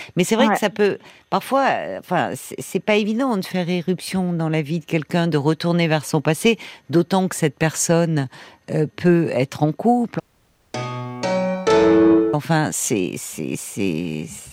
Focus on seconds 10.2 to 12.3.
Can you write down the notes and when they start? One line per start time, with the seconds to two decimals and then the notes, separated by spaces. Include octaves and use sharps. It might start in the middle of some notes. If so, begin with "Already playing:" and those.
10.74 B2
11.23 F#3 G5
11.67 F#2 E3 A4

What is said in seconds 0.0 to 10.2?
Mais c'est vrai Ouais. que ça peut parfois, euh, enfin c'est c'est pas évident de faire éruption dans la vie de quelqu'un, de retourner vers son passé, d'autant que cette personne euh, peut être en couple.